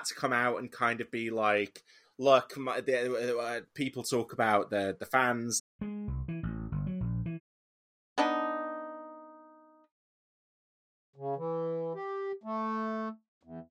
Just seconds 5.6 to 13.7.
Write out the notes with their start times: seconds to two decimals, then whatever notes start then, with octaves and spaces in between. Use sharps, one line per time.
5.81 G#3
6.07 C2
6.28 E3
6.43 A1
6.72 G1
6.87 F#3
7.00 A#1
7.26 E3
8.18 B3 D4 D#4
11.16 C#3
11.36 E3
11.94 G4
12.43 A3
13.43 E2